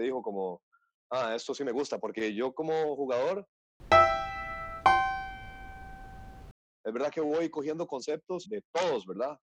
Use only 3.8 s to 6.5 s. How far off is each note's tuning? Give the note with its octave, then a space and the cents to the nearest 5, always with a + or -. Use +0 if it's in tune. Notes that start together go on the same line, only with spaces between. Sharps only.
E5 +0 G5 +0 E6 -10
G5 -30 C6 +0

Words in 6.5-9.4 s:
es verdad que voy cogiendo conceptos de todos, ¿verdad?